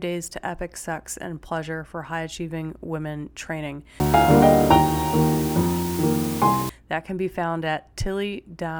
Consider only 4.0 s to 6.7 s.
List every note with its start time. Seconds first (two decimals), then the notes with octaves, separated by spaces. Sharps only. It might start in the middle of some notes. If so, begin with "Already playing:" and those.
Already playing: D2 A#5
4.14 F5 G#5
4.28 D3 G3 A#3
4.42 D#5 G5
4.70 D#2 G5 A#5
5.13 D#3 A#3
5.56 F2
5.99 D#3 A#3
6.42 C2 G#5 C6